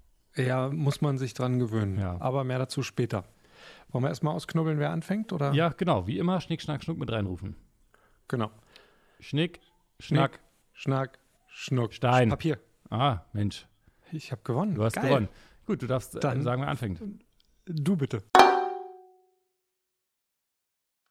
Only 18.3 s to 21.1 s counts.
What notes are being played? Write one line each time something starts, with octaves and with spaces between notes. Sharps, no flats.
F#4 G4